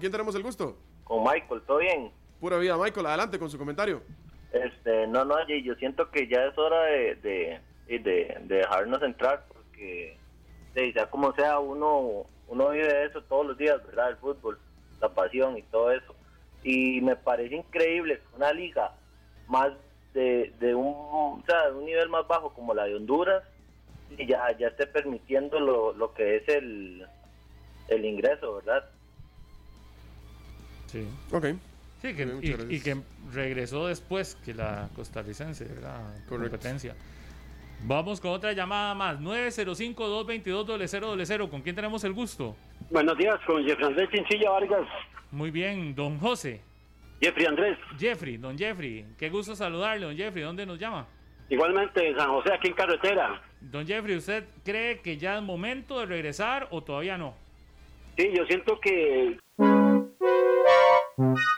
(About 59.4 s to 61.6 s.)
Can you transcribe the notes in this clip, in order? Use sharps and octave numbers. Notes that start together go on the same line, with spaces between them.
G#3 C#4 B4
F#4 B4 C5
C5 D5 F5 A#5 B5 C#6
C3
D#6 F#6 A#6